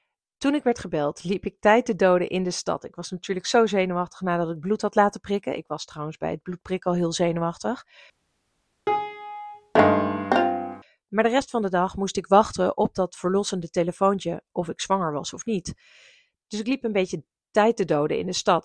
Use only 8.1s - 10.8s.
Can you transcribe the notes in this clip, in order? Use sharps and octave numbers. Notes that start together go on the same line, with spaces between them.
G#4
G2 D#3 G#3 A3 F5
C4 F4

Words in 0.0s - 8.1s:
Toen ik werd gebeld, liep ik tijd te doden in de stad. Ik was natuurlijk zo zenuwachtig nadat ik bloed had laten prikken. Ik was trouwens bij het bloedprik al heel zenuwachtig.